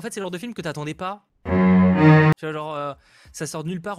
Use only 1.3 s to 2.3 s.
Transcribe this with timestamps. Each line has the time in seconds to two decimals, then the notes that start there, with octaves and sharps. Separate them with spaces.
1.47 F#2
1.98 D#3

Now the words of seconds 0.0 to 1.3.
En fait, c'est le genre de film que t'attendais pas.